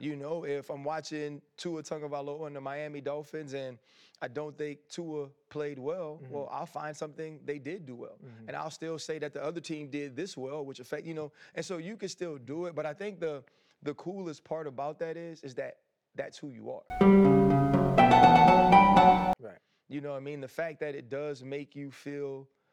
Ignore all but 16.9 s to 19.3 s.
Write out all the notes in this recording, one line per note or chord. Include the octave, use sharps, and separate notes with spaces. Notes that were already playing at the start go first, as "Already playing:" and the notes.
Already playing: F#5
G3
C#3
C#3
F#2
B2 E5 G5
F#5 A5
E2 F#5 A5
F#5 A5
F#3 F#5 A5
G2 G5 B5
F#3 F#5 A5